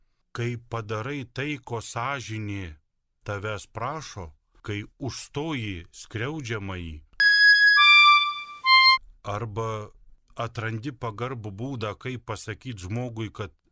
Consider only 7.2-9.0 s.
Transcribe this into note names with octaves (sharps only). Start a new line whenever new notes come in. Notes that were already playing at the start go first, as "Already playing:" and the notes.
Already playing: G#6
D6
C6